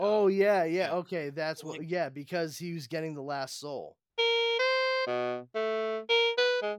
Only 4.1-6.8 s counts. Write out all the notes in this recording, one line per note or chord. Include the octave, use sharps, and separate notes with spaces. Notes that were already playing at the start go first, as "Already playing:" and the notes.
A#4
C5
B2
A3
A#4
B4
G#3